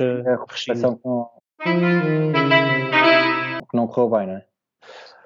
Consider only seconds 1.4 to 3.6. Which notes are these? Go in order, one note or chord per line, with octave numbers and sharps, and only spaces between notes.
D#4
F3 E4
F4
D#3
C#3 E4
E4
C3
D#4
E4